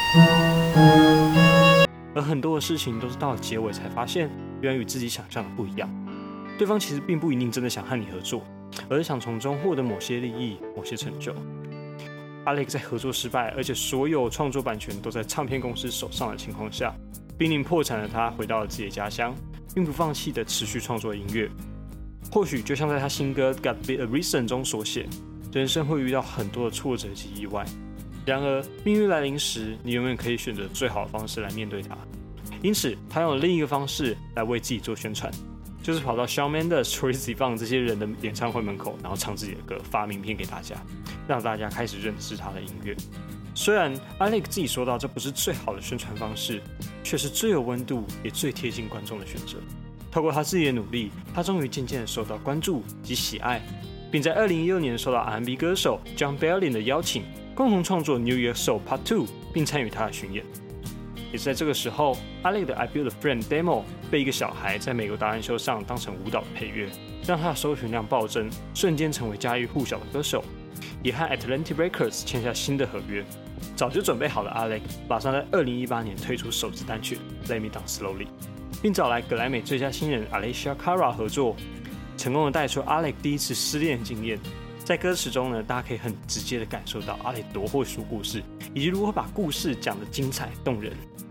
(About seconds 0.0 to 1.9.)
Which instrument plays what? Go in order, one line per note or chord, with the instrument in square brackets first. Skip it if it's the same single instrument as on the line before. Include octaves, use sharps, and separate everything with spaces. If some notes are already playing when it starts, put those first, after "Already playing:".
Already playing: [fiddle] A#5
[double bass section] E3
[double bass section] D#3 [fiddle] G#5
[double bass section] E3 [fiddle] C#5